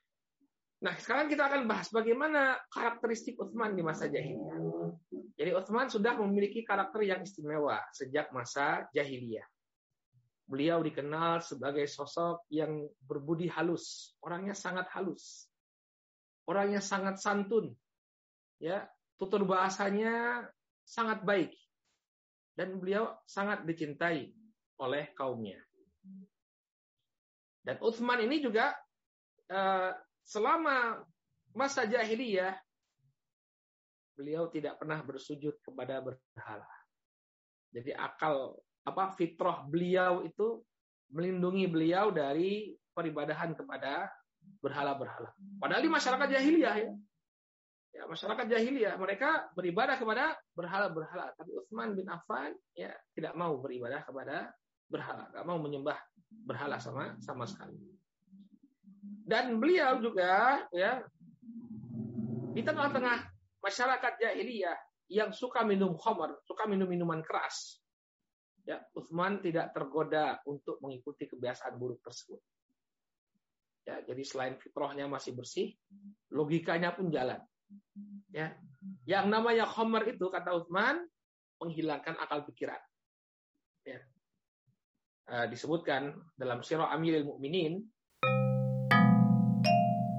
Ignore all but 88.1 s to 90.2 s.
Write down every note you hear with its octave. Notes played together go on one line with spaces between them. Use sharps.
C3 G3
B2 F3 F#3 G#3 B3 D#6
D#5 F5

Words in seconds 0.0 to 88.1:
Nah, sekarang kita akan bahas bagaimana karakteristik Utsman di masa jahiliyah. Jadi Utsman sudah memiliki karakter yang istimewa sejak masa jahiliyah. Beliau dikenal sebagai sosok yang berbudi halus, orangnya sangat halus. Orangnya sangat santun. Ya, tutur bahasanya sangat baik. Dan beliau sangat dicintai oleh kaumnya. Dan Utsman ini juga eh, selama masa jahiliyah beliau tidak pernah bersujud kepada berhala. Jadi akal apa fitrah beliau itu melindungi beliau dari peribadahan kepada berhala-berhala. Padahal di masyarakat jahiliyah ya. Ya, masyarakat jahiliyah mereka beribadah kepada berhala-berhala, tapi Utsman bin Affan ya tidak mau beribadah kepada berhala, tidak mau menyembah berhala sama sama sekali. Dan beliau juga ya di tengah-tengah masyarakat jahiliyah yang suka minum khamar, suka minum minuman keras. Ya, Utsman tidak tergoda untuk mengikuti kebiasaan buruk tersebut. Ya, jadi selain fitrahnya masih bersih, logikanya pun jalan. Ya. Yang namanya khamar itu kata Utsman menghilangkan akal pikiran. Ya. Uh, disebutkan dalam Sirah Amirul Mukminin